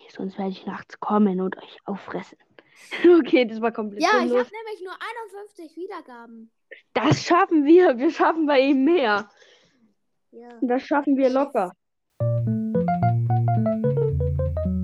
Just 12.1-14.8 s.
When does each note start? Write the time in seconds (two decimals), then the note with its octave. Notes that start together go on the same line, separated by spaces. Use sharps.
12.20 A#2 D5
12.47 A3
12.75 F3 B4
12.88 F5
13.02 A#2 F5
13.29 A#2 F#5
13.48 F5
13.57 A3
13.66 E5
13.84 C#3 B4
13.97 A#4
14.02 A4
14.12 E2
14.20 B4
14.38 E2 C5
14.57 D#5
14.65 F#3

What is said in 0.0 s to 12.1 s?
Sonst werde ich nachts kommen und euch auffressen. Okay, das war komplett Ja, ich sinnlos. habe nämlich nur 51 Wiedergaben. Das schaffen wir. Wir schaffen bei ihm mehr. Ja. Das schaffen wir locker.